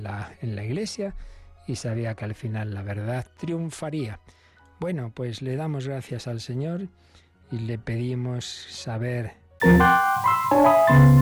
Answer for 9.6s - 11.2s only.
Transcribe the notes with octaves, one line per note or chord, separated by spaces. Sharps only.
D#2 F3 C4 A#4 A#5 A6
F#5 G5 C6 D6 F#6 G6
B5 C6 E6
D4 C#5 G#5 A5
E5 G#5 B5 D#6
C#2 C#3 B3 C6 A6